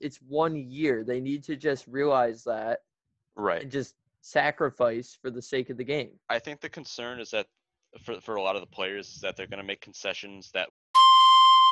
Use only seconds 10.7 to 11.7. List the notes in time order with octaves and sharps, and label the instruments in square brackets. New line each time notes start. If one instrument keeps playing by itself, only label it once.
[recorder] C6